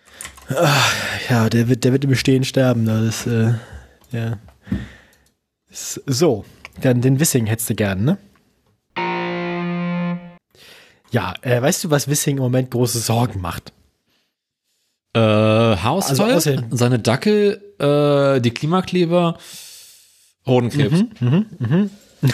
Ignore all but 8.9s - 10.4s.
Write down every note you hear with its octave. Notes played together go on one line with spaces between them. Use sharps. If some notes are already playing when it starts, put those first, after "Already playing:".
F3 F4 A#5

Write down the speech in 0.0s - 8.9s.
Ja, der wird, der wird im Bestehen sterben. ne? Das, äh, ja. So, dann den Wissing hättest du gern, ne?